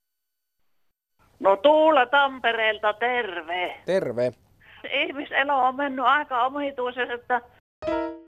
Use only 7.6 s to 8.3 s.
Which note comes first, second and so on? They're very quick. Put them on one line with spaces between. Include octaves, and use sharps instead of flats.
D#5 E4 A#4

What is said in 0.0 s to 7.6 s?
No Tuula Tampereelta terve. Terve. Ihmiselo on mennyt aika omituisesti, että